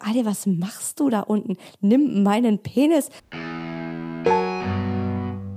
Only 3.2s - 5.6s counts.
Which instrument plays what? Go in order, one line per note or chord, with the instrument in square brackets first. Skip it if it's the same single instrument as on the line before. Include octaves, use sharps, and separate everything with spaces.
[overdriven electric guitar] E2
[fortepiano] F#3 [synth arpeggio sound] A#4 A5 [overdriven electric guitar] G#5
[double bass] G2 [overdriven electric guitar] B2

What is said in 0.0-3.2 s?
Alter, was machst du da unten? Nimm meinen Penis,